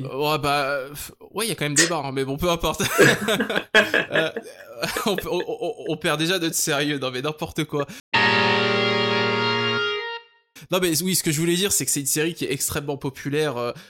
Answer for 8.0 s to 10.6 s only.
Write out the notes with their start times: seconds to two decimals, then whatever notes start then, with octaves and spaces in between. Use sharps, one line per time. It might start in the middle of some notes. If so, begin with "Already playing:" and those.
8.14 A#2 G3 G#4 A#4 C#5 A5 A#5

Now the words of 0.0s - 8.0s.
Ouais, bah, euh, ouais, il y a quand même des barres, hein, mais bon, peu importe. Euh, on, peut- on- perd déjà notre sérieux, non mais n'importe quoi.